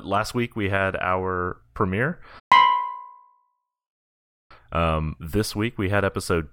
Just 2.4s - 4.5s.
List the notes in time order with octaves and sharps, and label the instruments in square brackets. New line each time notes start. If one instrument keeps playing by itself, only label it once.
[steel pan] B5 C6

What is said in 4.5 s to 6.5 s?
Um, this week we had episode